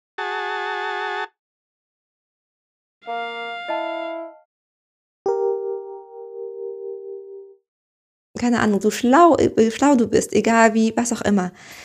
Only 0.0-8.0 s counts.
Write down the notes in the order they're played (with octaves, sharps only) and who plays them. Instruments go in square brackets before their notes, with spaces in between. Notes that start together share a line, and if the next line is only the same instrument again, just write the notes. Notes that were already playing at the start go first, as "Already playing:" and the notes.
[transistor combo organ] F#4 G#4 A5
[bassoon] A#3 [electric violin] F5
[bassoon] E4 [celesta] D#5 A5
[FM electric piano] G4 A#4